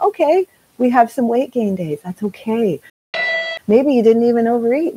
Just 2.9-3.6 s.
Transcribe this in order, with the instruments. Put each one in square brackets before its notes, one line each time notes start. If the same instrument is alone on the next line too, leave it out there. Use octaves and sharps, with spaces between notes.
[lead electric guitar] E5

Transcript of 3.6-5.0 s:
Maybe you didn't even overeat.